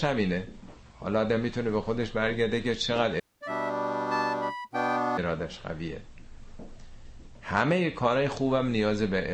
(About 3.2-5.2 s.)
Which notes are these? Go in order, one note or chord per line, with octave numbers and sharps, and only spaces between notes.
D5
B2 G3 D4 E5
A5
B5
B2 B3 D4 G5